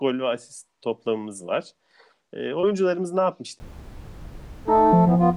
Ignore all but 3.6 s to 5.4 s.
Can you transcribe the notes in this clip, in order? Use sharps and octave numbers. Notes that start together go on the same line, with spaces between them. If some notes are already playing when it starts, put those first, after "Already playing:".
A3 D#4 A4
F3
A2 E3 F3 B3
B3 F4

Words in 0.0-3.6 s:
gol ve asist toplamımız var. E, oyuncularımız ne yapmış